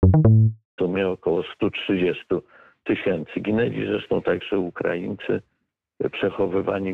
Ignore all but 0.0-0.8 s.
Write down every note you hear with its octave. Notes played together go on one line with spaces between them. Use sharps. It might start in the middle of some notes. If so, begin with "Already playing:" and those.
F#2
D#3
A2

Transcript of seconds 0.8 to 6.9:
sumie około 130 tysięcy. Ginęli zresztą także Ukraińcy, przechowywani